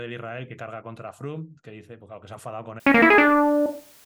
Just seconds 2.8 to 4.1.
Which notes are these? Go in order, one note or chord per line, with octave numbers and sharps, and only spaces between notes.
C#4
A#3
E4
G#4
D4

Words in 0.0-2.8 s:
del Israel que carga contra Froome, que dice, pues claro, que se ha enfadado con